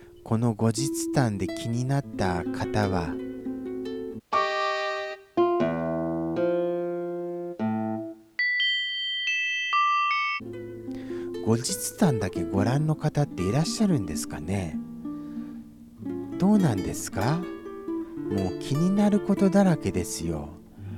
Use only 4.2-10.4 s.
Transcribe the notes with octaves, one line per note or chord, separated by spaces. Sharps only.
G4 D#5 C#6 D6
F4
E2
F3
A2
B6
G7
E7
D6
C#7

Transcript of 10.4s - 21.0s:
後日談だけご覧の方っていらっしゃるんですかね？どうなんですか？もう気になることだらけですよ。